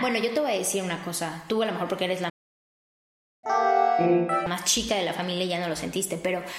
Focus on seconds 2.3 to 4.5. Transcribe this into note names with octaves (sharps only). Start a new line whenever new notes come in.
A#3 G4 A4 E5 F#5
E3 F3
D5 E5 G5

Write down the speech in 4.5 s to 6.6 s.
más chica de la familia ya no lo sentiste, pero